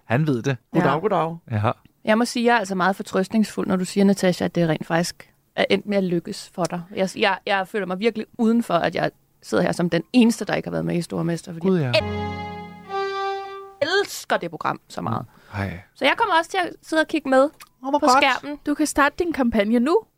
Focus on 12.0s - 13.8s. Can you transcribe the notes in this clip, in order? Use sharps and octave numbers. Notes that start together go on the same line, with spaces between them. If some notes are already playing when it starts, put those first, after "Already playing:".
Already playing: F#2 C#3 F3 G#3 G#4
G4